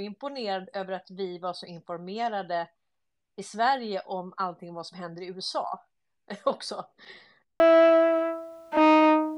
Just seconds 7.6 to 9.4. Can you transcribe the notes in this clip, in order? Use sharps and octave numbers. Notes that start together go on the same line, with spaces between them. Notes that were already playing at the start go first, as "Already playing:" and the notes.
Already playing: E4
D#4